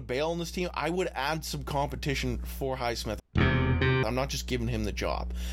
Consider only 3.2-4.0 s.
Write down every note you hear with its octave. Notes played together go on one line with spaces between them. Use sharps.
E1 E2 C3
C3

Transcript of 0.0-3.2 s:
bail on this team. I would add some competition for Highsmith.